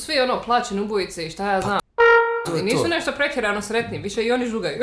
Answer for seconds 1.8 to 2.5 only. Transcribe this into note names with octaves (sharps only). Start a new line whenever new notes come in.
A#4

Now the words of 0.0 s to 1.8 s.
svi ono plaćeni ubojice i šta ja Pa znam.